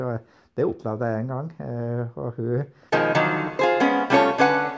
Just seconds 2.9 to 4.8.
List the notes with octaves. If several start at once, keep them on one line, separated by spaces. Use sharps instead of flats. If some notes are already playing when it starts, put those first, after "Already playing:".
B2 D#3 F3 G#3
D3 D#3 F3 F#3
F4 G#4 C5
G#3 B3 C#4
G3 A3 C#4 F4 A4 C#5
D3 C#4 B4 F#5